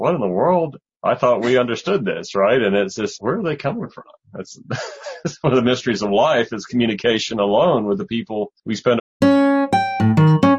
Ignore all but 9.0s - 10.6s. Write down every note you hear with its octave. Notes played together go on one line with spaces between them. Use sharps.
C#4
G5
A2
D#3
C#4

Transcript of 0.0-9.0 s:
what in the world I thought we understood this, right? And it's just, where are they coming from? That's, that's one of the mysteries of life is communication alone with the people we spend